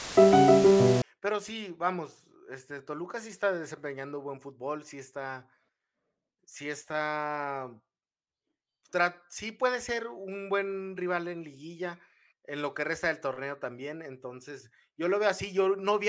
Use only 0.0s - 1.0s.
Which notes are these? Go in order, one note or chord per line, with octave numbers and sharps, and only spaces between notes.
G3 E5
C#3 F#5
G3 E5
G3
B2